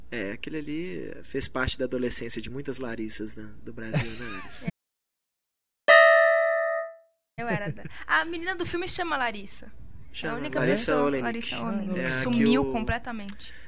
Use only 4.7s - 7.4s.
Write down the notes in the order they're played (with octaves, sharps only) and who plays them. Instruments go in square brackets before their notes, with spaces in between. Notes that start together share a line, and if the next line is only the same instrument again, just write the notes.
[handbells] D5 E5 D#6 A#6